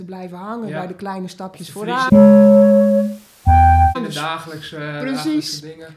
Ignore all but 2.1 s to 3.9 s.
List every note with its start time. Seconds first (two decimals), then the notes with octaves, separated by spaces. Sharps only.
2.12 G#3 C#5
3.47 E2 G5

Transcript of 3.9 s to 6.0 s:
in de Dus, dagelijkse, Precies. dagelijkse dingen.